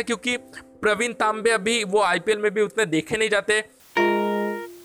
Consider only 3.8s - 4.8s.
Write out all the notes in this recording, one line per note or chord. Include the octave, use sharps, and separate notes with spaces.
G#3 F4 A#4 E5 C#6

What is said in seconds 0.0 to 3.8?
क्योंकि प्रवीण तांबे अभी वो आईपीएल में भी उतने देखे नहीं जाते